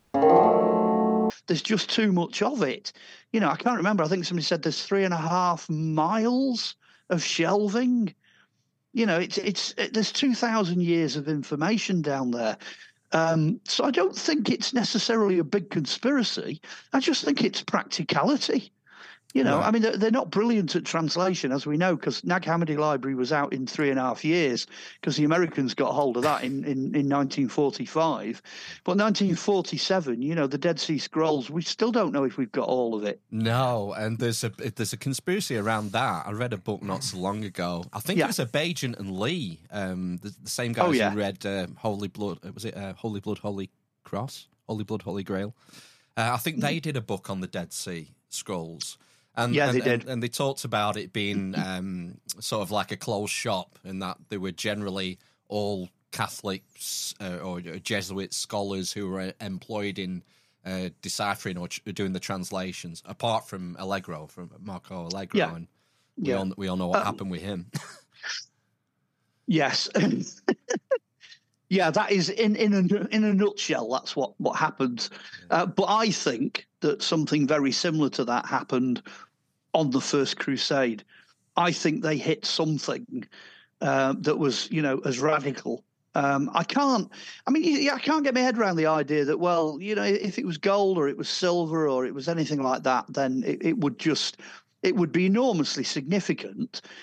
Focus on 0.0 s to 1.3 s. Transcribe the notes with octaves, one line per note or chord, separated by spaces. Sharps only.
C#3
D#3
F3
F#3
A3